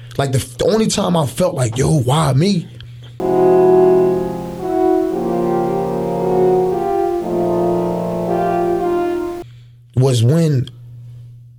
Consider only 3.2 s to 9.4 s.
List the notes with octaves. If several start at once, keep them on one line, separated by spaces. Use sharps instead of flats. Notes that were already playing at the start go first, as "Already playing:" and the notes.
Already playing: C3 F3 G#3 E4 F#4
E4 F#4
C#3 F3 A#3 F4 G4
F#4 G#4
F4 G4
A#2 F3 A3 D#4 F4
F4 G4
D#4 F4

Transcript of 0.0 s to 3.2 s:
like the, the only time I felt like yo why me